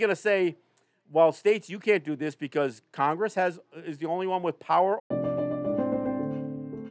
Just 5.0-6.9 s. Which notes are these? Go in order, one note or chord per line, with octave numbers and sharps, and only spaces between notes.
C3 F3 A3 D4 D5
D4 D5
D4 D5
D4 D5
A2 G#3 D4 D5
C4 C5
C4 C5
C4 C5
D3 A3
A3